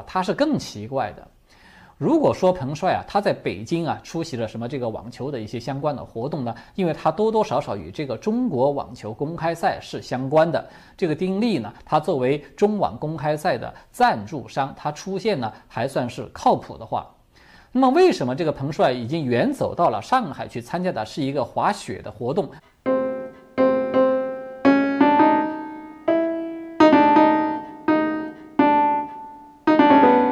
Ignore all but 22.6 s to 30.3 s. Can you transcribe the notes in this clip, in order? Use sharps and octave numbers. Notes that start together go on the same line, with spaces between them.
C4
C4
C4
C#4
D4
D#4
E4
D#4
D4
D#4
D#4
D4
D#4
D4
C#4
B3